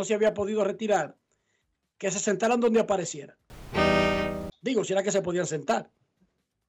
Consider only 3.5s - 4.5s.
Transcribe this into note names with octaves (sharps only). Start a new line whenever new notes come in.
E2 G3 D#4